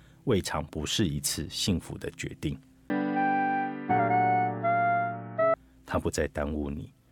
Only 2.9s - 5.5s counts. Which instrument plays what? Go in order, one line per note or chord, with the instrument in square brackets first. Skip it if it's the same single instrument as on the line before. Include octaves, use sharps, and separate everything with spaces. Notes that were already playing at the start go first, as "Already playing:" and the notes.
Already playing: [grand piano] D3 G3 B3 D4 G4
[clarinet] G5
[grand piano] A#2 F#3 A3 D4 G4 [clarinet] F#5
[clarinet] F5
F#5
F5
[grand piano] C#3 [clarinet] E5